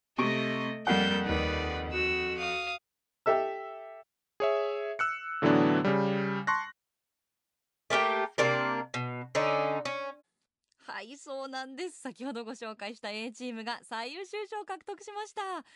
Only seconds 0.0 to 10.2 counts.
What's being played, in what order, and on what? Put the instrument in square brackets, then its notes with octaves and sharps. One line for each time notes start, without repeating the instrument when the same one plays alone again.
[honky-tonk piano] C3 C#6 D7 [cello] A3 [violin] D#5 A#6
[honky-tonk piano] F2 F#5 [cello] G3 A#3 [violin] A4 G6
[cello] D#2 [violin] B4 D5
[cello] F#4 [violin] E6
[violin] F5 D#6
[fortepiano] G4 A4 E5 E6
[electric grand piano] G#4 C#5 E5
E6 F#6 C#7
A2 D3 E3 F#3 B3 D4
C#3 G3
A5 C6 C#6 F#6 A#6
[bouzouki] A3 A#3 G4 G5
C3 A#3 D4 A#4
B2
D3 C#4 D#4
C#4